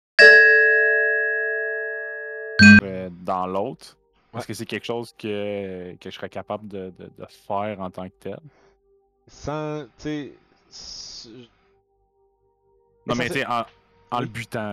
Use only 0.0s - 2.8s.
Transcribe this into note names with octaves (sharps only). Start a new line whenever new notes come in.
A4 D5 E5 G#6 A#6 E7
G2 G#3 G6 D#7